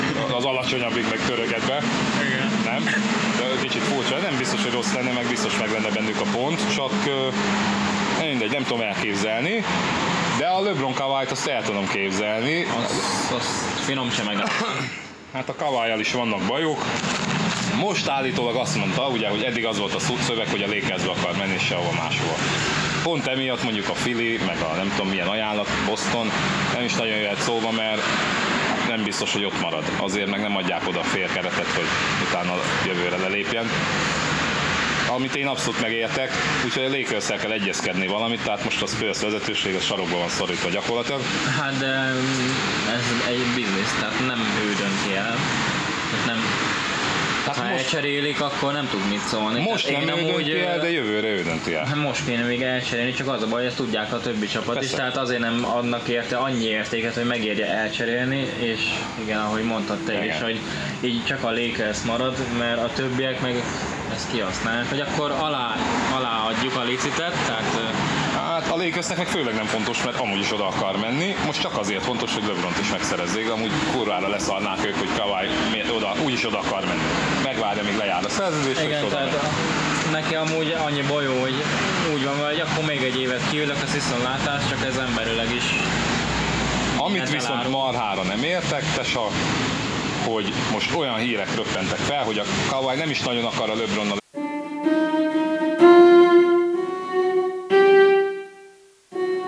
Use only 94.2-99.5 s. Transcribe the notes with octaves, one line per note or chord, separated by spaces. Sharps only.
D4
D#4
D#4
F4
F#4
G4
F#4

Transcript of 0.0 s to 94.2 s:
az alacsonyabbik meg töröget be. Igen. Nem? De kicsit furcsa nem biztos, hogy rossz lenne, meg biztos meg lenne bennük a pont, csak mindegy, nem tudom elképzelni, de a LeBron kawhi azt el tudom képzelni. Az, az finom sem meg. Hát a kawhi is vannak bajok. Most állítólag azt mondta, ugye, hogy eddig az volt a szöveg, hogy a Lakersbe akar menni, és sehova máshova. Pont emiatt mondjuk a Philly, meg a nem tudom milyen ajánlat, Boston nem is nagyon jöhet szóba, mert nem biztos, hogy ott marad. Azért meg nem adják oda a fél keretet, hogy utána jövőre lelépjen. Amit én abszolút megértek, úgyhogy a lakers kell egyezkedni valamit, tehát most a Spurs vezetőség a sarokba van szorítva gyakorlatilag. Hát de mm, ez egy biznisz, tehát nem ő dönti el. Tehát nem, Hát ha most- elcserélik, akkor nem tud mit szólni. Most Tehát nem ő amúgy, dönti el, de jövőre ő dönti el. Most kéne még elcserélni, csak az a baj, ezt tudják a többi csapat Persze. is, tehát azért nem adnak érte annyi értéket, hogy megérje elcserélni, és igen, ahogy mondtad te Igen. is, hogy így csak a Lakers marad, mert a többiek meg ezt kihasználják, hogy akkor alá, alá adjuk a licitet, tehát Hát a Lakersnek meg főleg nem fontos, mert amúgy is oda akar menni. Most csak azért fontos, hogy LeBront is megszerezzék, amúgy kurvára leszarnák ők, hogy miért oda, úgyis oda akar menni. Megvárja, míg lejár a szerződés, és Igen, oda tehát a- neki amúgy annyi bajó, hogy úgy van, hogy akkor még egy évet kiülök a viszontlátás, csak ez emberileg is. Amit viszont elárul. marhára nem értek, tesa, hogy most olyan hírek röppentek fel, hogy a Kawhi nem is nagyon akar a LeBronnal